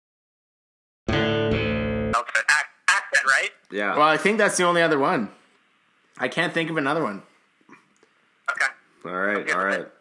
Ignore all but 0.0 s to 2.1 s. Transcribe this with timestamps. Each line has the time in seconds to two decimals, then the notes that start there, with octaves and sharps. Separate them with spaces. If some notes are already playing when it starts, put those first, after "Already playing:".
1.08 A2 D3
1.51 A1 D2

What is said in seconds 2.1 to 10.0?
I'll put it. Accent, right? yeah. well, I think that's the only other one. I can't think of another one. Okay. all right, all right.